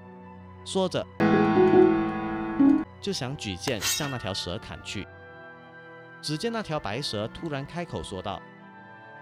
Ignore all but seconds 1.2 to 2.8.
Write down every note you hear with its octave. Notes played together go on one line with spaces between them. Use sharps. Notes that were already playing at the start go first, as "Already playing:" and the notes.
Already playing: A2 E3 G#3 B3
G#4
F#4
F#4
E4
C#4
D#4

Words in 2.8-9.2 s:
就想举剑向那条蛇砍去。只见那条白蛇突然开口说道